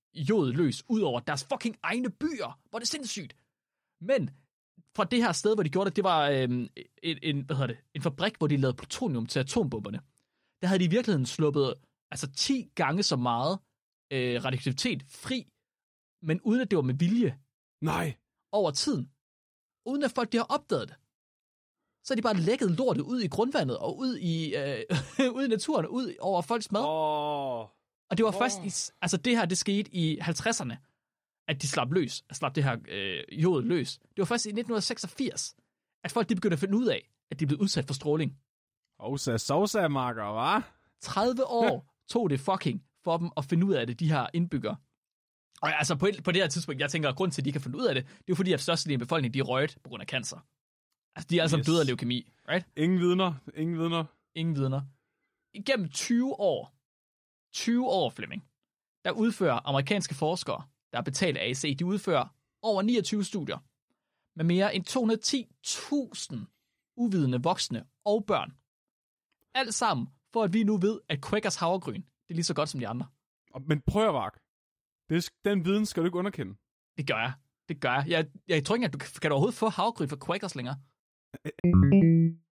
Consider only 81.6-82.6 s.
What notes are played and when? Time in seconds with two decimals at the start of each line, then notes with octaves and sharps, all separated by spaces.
81.64 F3
81.73 F#2
81.83 C#3
81.92 G3
82.01 E3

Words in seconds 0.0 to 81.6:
jod løs ud over deres fucking egne byer. Hvor er det sindssygt. Men fra det her sted, hvor de gjorde det, det var øhm, en, en, hvad hedder det, en fabrik, hvor de lavede plutonium til atombomberne. Der havde de i virkeligheden sluppet altså 10 gange så meget øh, radioaktivitet fri, men uden at det var med vilje Nej, over tiden. Uden at folk de har opdaget det. Så har de bare lækket lortet ud i grundvandet og ud i, øh, ud i naturen, ud over folks mad. åh. Og det var Åh. først i, altså det her, det skete i 50'erne, at de slap løs, at slap det her øh, jod løs. Det var først i 1986, at folk de begyndte at finde ud af, at de blev udsat for stråling. Osa, sosa, marker, hva'? 30 år tog det fucking for dem at finde ud af det, de her indbyggere. Og altså på, på det her tidspunkt, jeg tænker, at grund til, at de kan finde ud af det, det er jo fordi, at størstedelen af befolkningen, de er røget på grund af cancer. Altså, de er altså Yes. døde af leukemi, right? Ingen vidner, ingen vidner. Ingen vidner. Igennem 20 år, 20 år, Flemming, der udfører amerikanske forskere, der er betalt af AC, de udfører over 29 studier med mere end 210.000 uvidende voksne og børn. Alt sammen for at vi nu ved, at Quakers havregryn, det er lige så godt som de andre. Men prøv at. Det den viden skal du ikke underkende. Det gør jeg. Det gør jeg. Jeg, jeg tror ikke, at du kan, du overhovedet få havregryn fra Quakers længere.